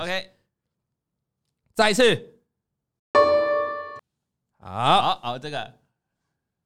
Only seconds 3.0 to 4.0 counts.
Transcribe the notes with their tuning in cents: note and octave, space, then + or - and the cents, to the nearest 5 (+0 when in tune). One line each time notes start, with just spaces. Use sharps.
D5 +0 C#6 +0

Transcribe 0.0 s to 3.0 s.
OK，再一次，